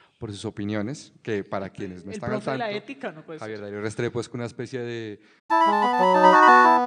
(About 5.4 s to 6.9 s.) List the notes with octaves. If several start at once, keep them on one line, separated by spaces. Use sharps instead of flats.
E4 A5
B5
G#3
A5
B3 B5
A5
F#3 B5
D#4 A5
B5
F#4 A5
B5
B3 A5
E4